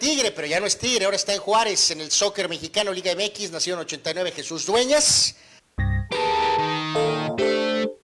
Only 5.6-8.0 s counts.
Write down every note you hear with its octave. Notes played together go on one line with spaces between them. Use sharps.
C2 G2 A#6
G4 G#4 A#4 B4 A5
D#3
F#2 A#2 A4 D#5 F5
A3 D4 G4 A4 C5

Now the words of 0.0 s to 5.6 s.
Tigre, pero ya no es Tigre, ahora está en Juárez, en el soccer mexicano, Liga MX, nació en 89, Jesús Dueñas.